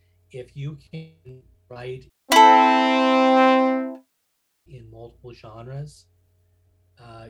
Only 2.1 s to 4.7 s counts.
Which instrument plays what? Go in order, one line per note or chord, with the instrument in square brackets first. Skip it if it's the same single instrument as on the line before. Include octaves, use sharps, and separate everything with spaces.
[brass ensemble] C4 [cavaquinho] E4 A4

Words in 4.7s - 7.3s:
in multiple genres, uh,